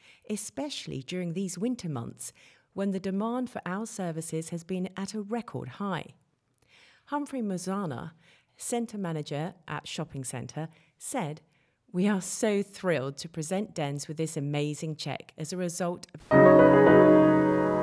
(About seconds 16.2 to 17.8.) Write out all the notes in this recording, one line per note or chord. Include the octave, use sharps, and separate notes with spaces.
C#3 F#3 D#4 D#5
C#5
B4
G#4
C#3 F#3 D#4 B4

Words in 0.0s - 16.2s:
especially during these winter months when the demand for our services has been at a record high. Humphrey Mazana, centre manager at Shopping Centre, said we are so thrilled to present Dens with this amazing check as a result of